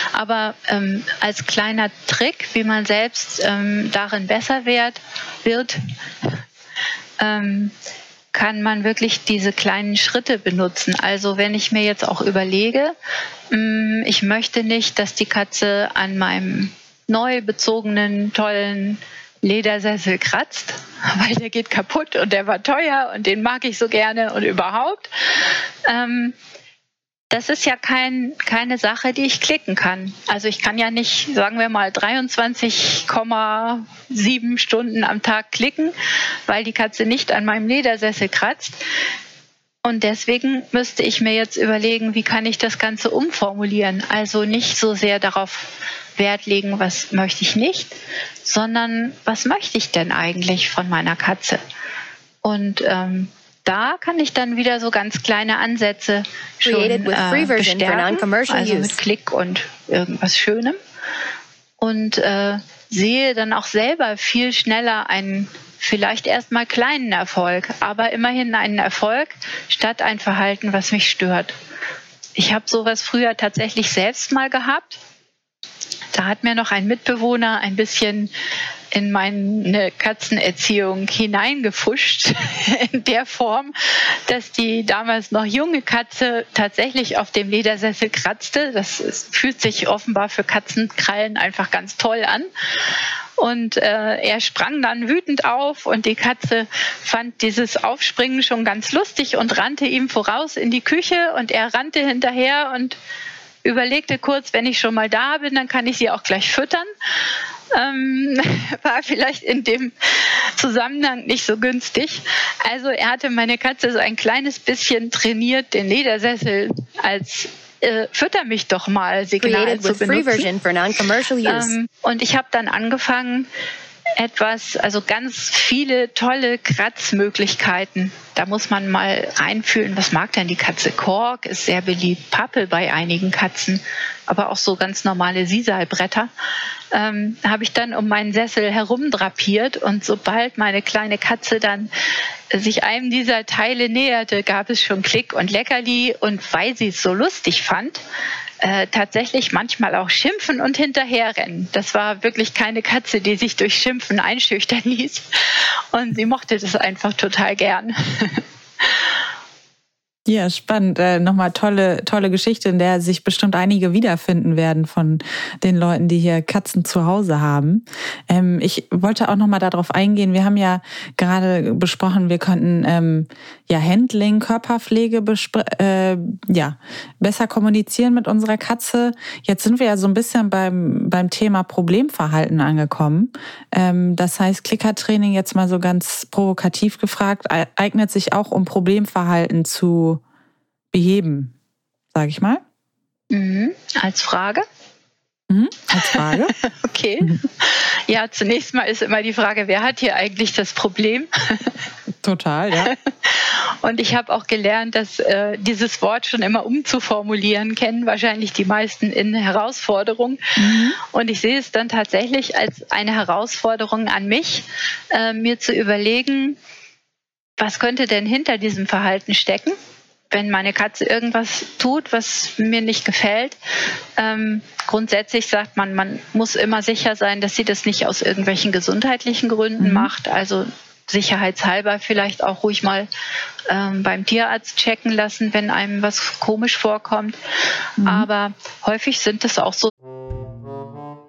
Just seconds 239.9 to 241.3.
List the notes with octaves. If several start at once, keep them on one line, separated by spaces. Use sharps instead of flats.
C3
A#2
C#3
D3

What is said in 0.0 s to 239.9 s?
aber ähm, als kleiner Trick, wie man selbst ähm, darin besser wird, wird ähm, kann man wirklich diese kleinen Schritte benutzen. Also wenn ich mir jetzt auch überlege, mh, mm, ich möchte nicht, dass die Katze an meinem neu bezogenen, tollen Ledersessel kratzt, weil der geht kaputt und der war teuer und den mag ich so gerne und überhaupt. Ähm, das ist ja kein, keine Sache, die ich klicken kann. Also ich kann ja nicht, sagen wir mal, 23,7 Stunden am Tag klicken, weil die Katze nicht an meinem Ledersessel kratzt. Und deswegen müsste ich mir jetzt überlegen, wie kann ich das Ganze umformulieren. Also nicht so sehr darauf Wert legen, was möchte ich nicht, sondern was möchte ich denn eigentlich von meiner Katze. Und ähm, da kann ich dann wieder so ganz kleine Ansätze schon äh, bestärken, also mit Klick und irgendwas Schönem. Und äh, sehe dann auch selber viel schneller einen vielleicht erstmal kleinen Erfolg, aber immerhin einen Erfolg statt ein Verhalten, was mich stört. Ich habe sowas früher tatsächlich selbst mal gehabt. Da hat mir noch ein Mitbewohner ein bisschen in meine Katzenerziehung hineingefuscht, in der Form, dass die damals noch junge Katze tatsächlich auf dem Ledersessel kratzte. Das fühlt sich offenbar für Katzenkrallen einfach ganz toll an. Und äh, er sprang dann wütend auf und die Katze fand dieses Aufspringen schon ganz lustig und rannte ihm voraus in die Küche und er rannte hinterher und überlegte kurz, wenn ich schon mal da bin, dann kann ich sie auch gleich füttern. Ähm, war vielleicht in dem Zusammenhang nicht so günstig. Also er hatte meine Katze so ein kleines bisschen trainiert, den Ledersessel als äh, fütter mich doch mal Signal zu benutzen. Ähm, und ich habe dann angefangen, etwas, also ganz viele tolle Kratzmöglichkeiten. Da muss man mal reinfühlen, was mag denn die Katze? Kork ist sehr beliebt, Pappe bei einigen Katzen, aber auch so ganz normale Sisalbretter. Ähm, habe ich dann um meinen Sessel herumdrapiert und sobald meine kleine Katze dann sich einem dieser Teile näherte, gab es schon Klick und Leckerli und weil sie es so lustig fand, äh, tatsächlich manchmal auch schimpfen und hinterherrennen. Das war wirklich keine Katze, die sich durch Schimpfen einschüchtern ließ. Und sie mochte das einfach total gern. Ja, spannend. Äh, nochmal tolle, tolle Geschichte, in der sich bestimmt einige wiederfinden werden von den Leuten, die hier Katzen zu Hause haben. Ähm, ich wollte auch nochmal darauf eingehen. Wir haben ja gerade besprochen, wir könnten ähm, ja Handling, Körperpflege äh, ja besser kommunizieren mit unserer Katze. Jetzt sind wir ja so ein bisschen beim beim Thema Problemverhalten angekommen. Ähm, das heißt, Klickertraining jetzt mal so ganz provokativ gefragt eignet sich auch um Problemverhalten zu beheben, sage ich mal. Mhm. Als Frage? Mhm. Als Frage. okay. Ja, zunächst mal ist immer die Frage, wer hat hier eigentlich das Problem? Total, ja. Und ich habe auch gelernt, dass äh, dieses Wort schon immer umzuformulieren kennen wahrscheinlich die meisten in Herausforderung. Mhm. Und ich sehe es dann tatsächlich als eine Herausforderung an mich, äh, mir zu überlegen, was könnte denn hinter diesem Verhalten stecken? Wenn meine Katze irgendwas tut, was mir nicht gefällt. Ähm, grundsätzlich sagt man, man muss immer sicher sein, dass sie das nicht aus irgendwelchen gesundheitlichen Gründen mhm. macht. Also sicherheitshalber vielleicht auch ruhig mal ähm, beim Tierarzt checken lassen, wenn einem was komisch vorkommt. Mhm. Aber häufig sind es auch so